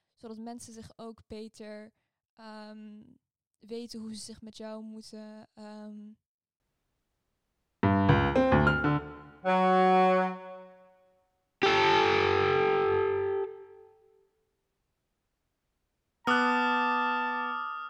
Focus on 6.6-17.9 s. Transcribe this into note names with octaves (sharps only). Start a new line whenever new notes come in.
G2
C#2
C4
D2
F6
D3
F#3
G4 A4
B3 A5 D6 D#6 F6 F#6